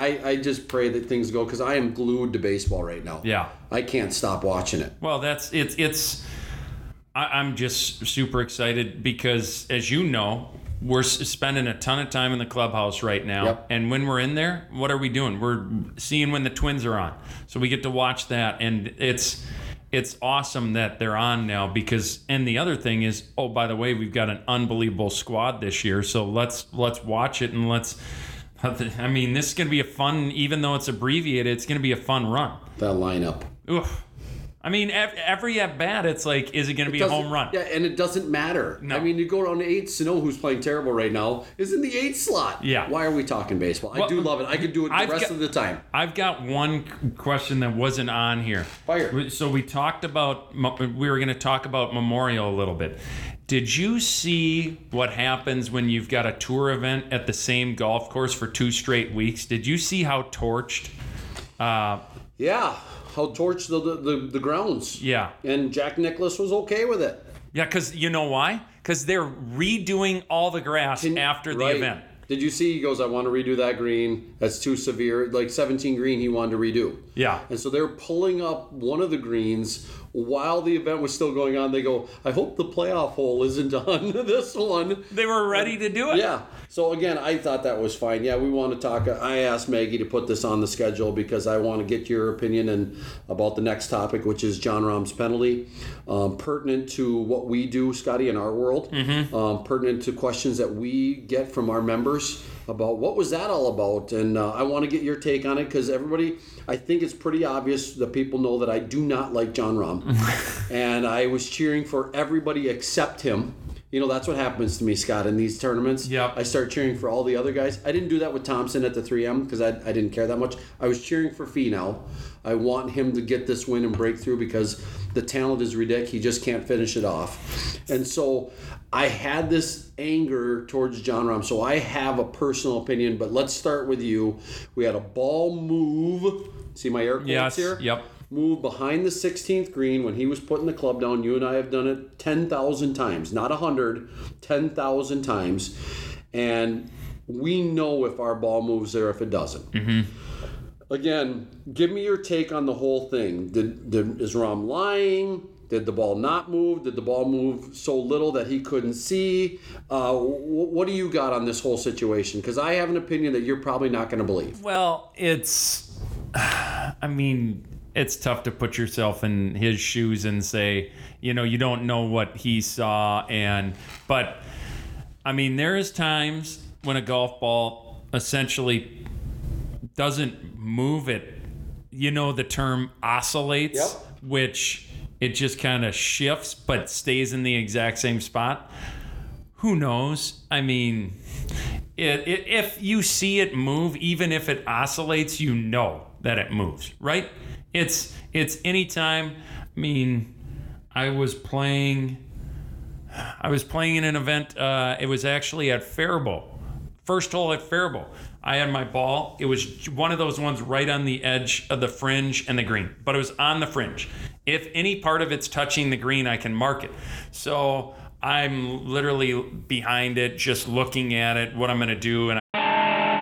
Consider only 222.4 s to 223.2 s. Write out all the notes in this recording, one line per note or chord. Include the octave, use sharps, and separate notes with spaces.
G#3 D4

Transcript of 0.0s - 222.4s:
I, I just pray that things go because I am glued to baseball right now. Yeah. I can't stop watching it. Well, that's it's it's. I, I'm just super excited because, as you know, we're spending a ton of time in the clubhouse right now, Yep. and when we're in there, what are we doing? We're seeing when the Twins are on, so we get to watch that, and it's it's awesome that they're on now because. And the other thing is, oh, by the way, we've got an unbelievable squad this year, so let's let's watch it and let's. I mean, this is going to be a fun, even though it's abbreviated, it's going to be a fun run. That lineup. Oof. I mean, every at bat, it's like, is it going to be a home run? Yeah, and it doesn't matter. No. I mean, you go down to eight. Sano, who's playing terrible right now, is in the eighth slot. Yeah. Why are we talking baseball? I do love it. I could do it the I've rest got- of the time. I've got one question that wasn't on here. Fire. So we talked about, we were going to talk about Memorial a little bit. Did you see what happens when you've got a tour event at the same golf course for two straight weeks? Did you see how torched? Uh, Yeah. How torch the, the, the, the grounds. yeah. And Jack Nicklaus was okay with it. Yeah, because you know why? Because they're redoing all the grass after the Right. event. Did you see? He goes, I want to redo that green. That's too severe. Like 17 green, he wanted to redo. Yeah. And so they're pulling up one of the greens while the event was still going on. They go, I hope the playoff hole isn't on this one. They were ready to do it. Yeah. So again, I thought that was fine. Yeah, we want to talk. I asked Maggie to put this on the schedule because I want to get your opinion and about the next topic, which is Jon Rahm's penalty, um, pertinent to what we do, Scotty, in our world, um, pertinent to questions that we get from our members about what was that all about, and uh, I want to get your take on it because everybody, I think it's pretty obvious that people know that I do not like Jon Rahm, and I was cheering for everybody except him You know, that's what happens to me, Scott, in these tournaments. Yep. I start cheering for all the other guys. I didn't do that with Thompson at the 3M because I, I didn't care that much. I was cheering for Finau. I want him to get this win and breakthrough because the talent is ridiculous. He just can't finish it off. And so I had this anger towards Jon Rahm. So I have a personal opinion, but let's start with you. We had a ball move. See my air quotes Yes. here? Yep. move behind the 16th green when he was putting the club down. You and I have done it 10,000 times, not 100, 10,000 times. And we know if our ball moves there, if it doesn't. Mm-hmm. Again, give me your take on the whole thing. Did, did is Rahm lying? Did the ball not move? Did the ball move so little that he couldn't see? Uh, wh- what do you got on this whole situation? Because I have an opinion that you're probably not going to believe. Well, it's. I mean, it's tough to put yourself in his shoes and say, you know, you don't know what he saw, and but, I mean, there is times when a golf ball essentially doesn't move it. You know, the term oscillates, Yep. which it just kind of shifts but stays in the exact same spot. Who knows? I mean, it, it, if you see it move, even if it oscillates, you know that it moves, right? It's it's anytime. I mean, I was playing. I was playing in an event. Uh, it was actually at Faribault, first hole at Faribault. I had my ball. It was one of those ones right on the edge of the fringe and the green, but it was on the fringe. If any part of it's touching the green, I can mark it. So I'm literally behind it, just looking at it, what I'm going to do, and